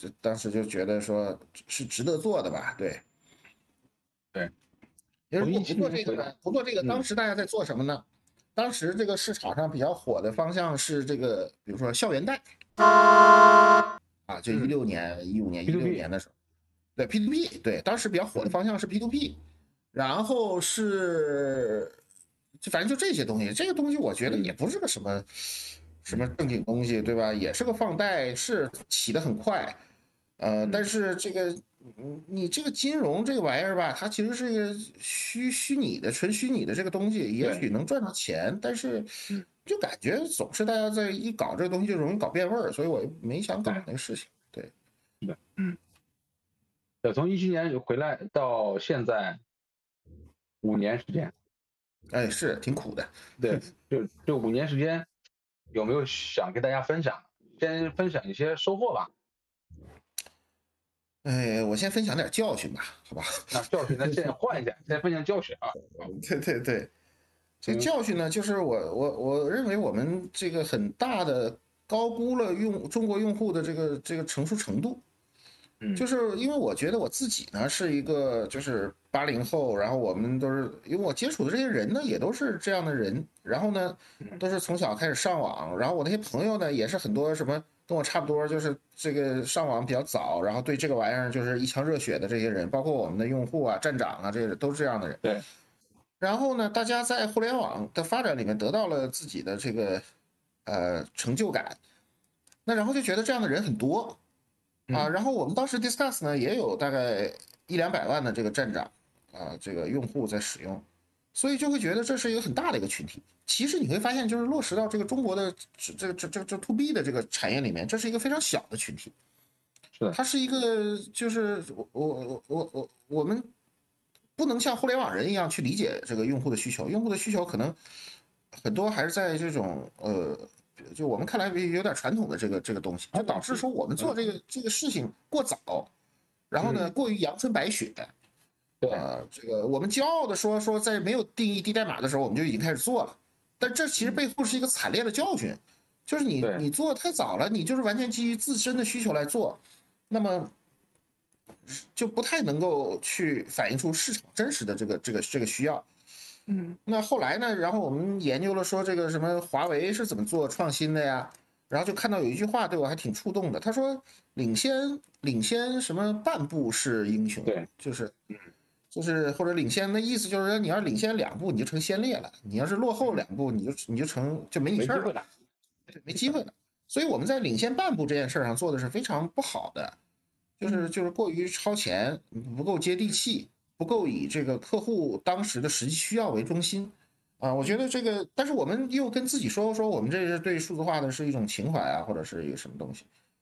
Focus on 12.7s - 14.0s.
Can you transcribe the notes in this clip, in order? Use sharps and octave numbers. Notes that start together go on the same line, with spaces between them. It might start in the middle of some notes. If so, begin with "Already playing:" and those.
G#3 A3 F4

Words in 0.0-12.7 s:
当时就觉得说是值得做的吧？对，对。如果不做这个呢？不做这个，当时大家在做什么呢？当时这个市场上比较火的方向是这个，比如说校园贷